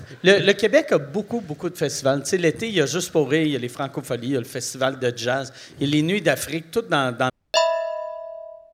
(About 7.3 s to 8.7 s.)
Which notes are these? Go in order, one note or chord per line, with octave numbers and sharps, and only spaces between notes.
D#5 E5 B5